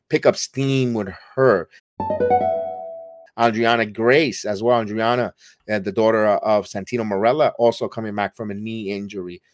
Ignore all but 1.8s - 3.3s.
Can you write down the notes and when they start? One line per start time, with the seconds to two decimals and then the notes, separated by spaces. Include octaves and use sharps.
2.00 A5
2.10 D#5
2.20 B4
2.30 F#5
2.41 E5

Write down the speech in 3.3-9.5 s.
Arianna Grace as well. Arianna, uh, the daughter of Santino Marella, also coming back from a knee injury.